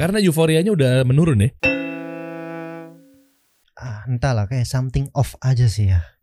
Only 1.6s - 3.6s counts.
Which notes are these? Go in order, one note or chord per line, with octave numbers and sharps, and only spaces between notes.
E3 C#4 C5 E7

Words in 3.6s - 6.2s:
ah, entahlah kayak something off aja sih ya.